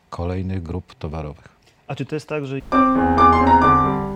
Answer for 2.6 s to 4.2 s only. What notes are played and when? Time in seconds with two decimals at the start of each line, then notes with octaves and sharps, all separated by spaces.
2.72 C4 D6
2.95 E2
3.17 E2 D6
3.33 C6
3.40 C4
3.47 A#5
3.62 D3 D6
3.84 G3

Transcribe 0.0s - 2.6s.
kolejnych grup towarowych. A czy to jest tak, że